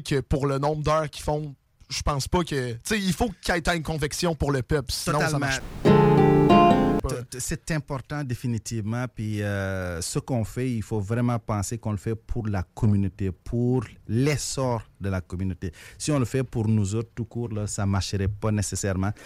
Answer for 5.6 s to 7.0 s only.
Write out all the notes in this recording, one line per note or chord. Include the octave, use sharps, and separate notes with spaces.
D2 D3 F3 G#3 G#4
G4
D2 D3 F3 G#3 F4
C4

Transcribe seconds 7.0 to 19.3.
pas. C'est important définitivement. Puis euh, ce qu'on fait, il faut vraiment penser qu'on le fait pour la communauté, pour l'essor de la communauté. Si on le fait pour nous autres tout court, là, ça marcherait pas nécessairement.